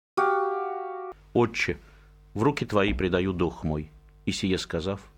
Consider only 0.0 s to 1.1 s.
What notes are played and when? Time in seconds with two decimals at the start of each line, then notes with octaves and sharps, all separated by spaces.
0.17 F#4 G4 F5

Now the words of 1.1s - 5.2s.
«Отче, в руки Твои предаю дух мой». И сие сказав,